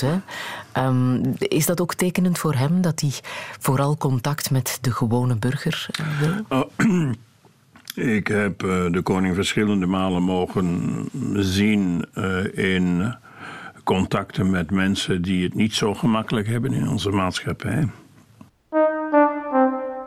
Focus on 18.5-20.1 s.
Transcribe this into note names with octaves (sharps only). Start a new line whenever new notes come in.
D#4
D4
C4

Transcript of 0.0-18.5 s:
Ja. Um, is dat ook tekenend voor hem dat hij vooral contact met de gewone burger wil? Oh, Ik heb uh, de koning verschillende malen mogen zien uh, in contacten met mensen die het niet zo gemakkelijk hebben in onze maatschappij.